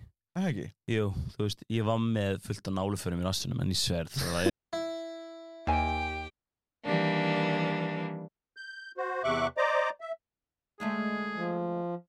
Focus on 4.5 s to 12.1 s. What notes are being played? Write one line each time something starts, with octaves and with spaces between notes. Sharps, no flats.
E4
D#2 G4 C5 G5 G#5
D#3 E3 G3 A#3 D4
G6
F#4 C5
E2 C3 E5 C#6 D6 F#6
C5 D5 D#5 A#5 D6
E5
D2 G#3 A3 G#4
F3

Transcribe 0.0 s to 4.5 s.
Jú, Það ekki? Jú, þú veist, ég var með fullt af náluförum í rassinum en ég sverð það